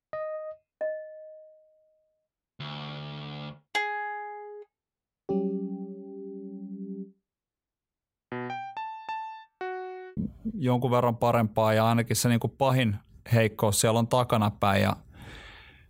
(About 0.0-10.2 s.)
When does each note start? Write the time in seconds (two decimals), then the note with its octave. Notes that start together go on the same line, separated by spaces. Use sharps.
0.13 D#5
0.81 D#5
2.60 D2
3.75 G#4
5.29 F#3 G3 C#4 G4
8.32 B2
8.50 G5
8.77 A5
9.09 A5
9.61 F#4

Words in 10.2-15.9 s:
jonkun verran parempaa ja ainakin se niin kuin pahin heikkous siellä on takanapäin ja